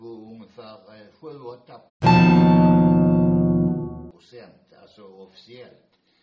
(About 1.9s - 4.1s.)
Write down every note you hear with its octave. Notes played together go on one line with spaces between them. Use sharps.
D#2 B2 F3 D#4 A5